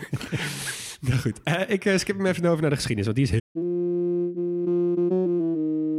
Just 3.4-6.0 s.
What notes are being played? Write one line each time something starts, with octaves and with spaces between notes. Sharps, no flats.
E3
F3
F3
F3
F3
F#3
F3
E3
D#3